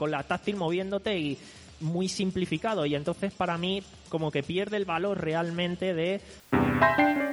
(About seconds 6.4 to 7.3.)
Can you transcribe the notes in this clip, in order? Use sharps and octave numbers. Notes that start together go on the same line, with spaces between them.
E2 G2 C3
E5 G#5 B5 C6 G6 A#6
D4 G5 C7
C#4 D5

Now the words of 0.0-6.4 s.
con la táctil moviéndote y muy simplificado y entonces para mí como que pierde el valor realmente de,